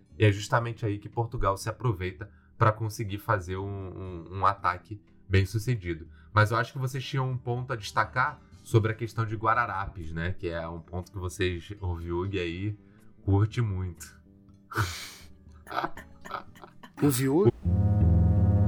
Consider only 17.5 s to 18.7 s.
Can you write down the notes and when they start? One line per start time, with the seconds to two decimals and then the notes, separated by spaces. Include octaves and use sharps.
17.65 F2 G#2
18.01 E2
18.37 F2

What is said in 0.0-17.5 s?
E é justamente aí que Portugal se aproveita para conseguir fazer um, um, um ataque bem sucedido. Mas eu acho que vocês tinham um ponto a destacar sobre a questão de Guararapes, né? Que é um ponto que vocês, o Viug aí, curte muito. O Viug?